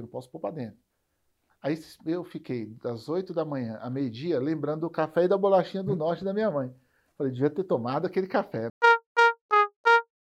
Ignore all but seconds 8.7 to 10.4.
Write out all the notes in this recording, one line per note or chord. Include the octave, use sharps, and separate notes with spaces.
A#4
A#4
G#4
A#4